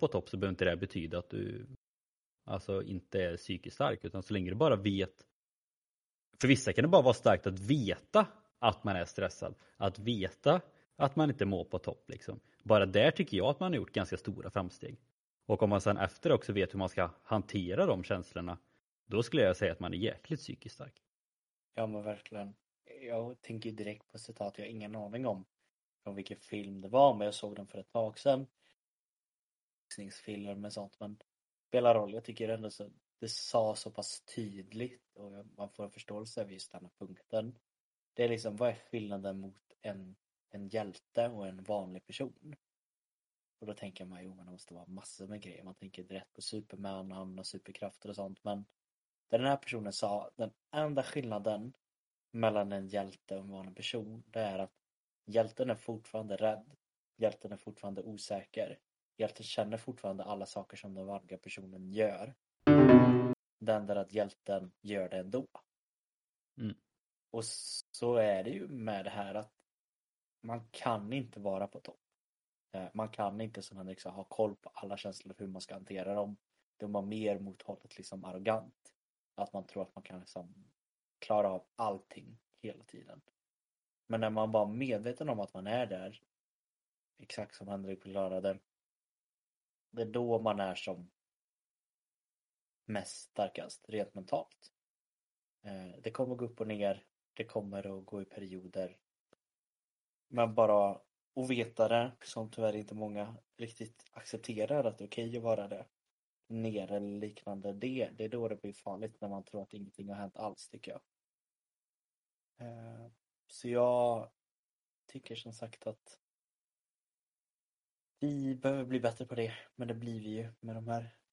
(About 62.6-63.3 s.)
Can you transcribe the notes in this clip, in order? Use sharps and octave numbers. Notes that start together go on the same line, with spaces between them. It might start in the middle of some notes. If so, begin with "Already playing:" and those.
D3
C3
B2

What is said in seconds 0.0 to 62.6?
på topp så behöver inte det betyda att du alltså inte är psykiskt stark. Utan så länge du bara vet. För vissa kan det bara vara starkt att veta att man är stressad. Att veta att man inte mår på topp. Liksom. Bara där tycker jag att man har gjort ganska stora framsteg. Och om man sen efter också vet hur man ska hantera de känslorna, då skulle jag säga att man är jäkligt psykiskt stark. Ja men verkligen. Jag tänker direkt på citat jag har ingen aning om från vilken film det var men jag såg den för ett tag sedan. Boxningsfilmer med sånt men spelar roll. Jag tycker ändå så det sa så pass tydligt och man får en förståelse över just den här punkten. Det är liksom, vad är skillnaden mot en, en hjälte och en vanlig person? Och då tänker man, jo men det måste vara massor med grejer. Man tänker direkt på Superman, han har superkrafter och sånt. Men det den här personen sa, den enda skillnaden mellan en hjälte och en vanlig person, det är att hjälten är fortfarande rädd. Hjälten är fortfarande osäker. Hjälten känner fortfarande alla saker som den vanliga personen gör.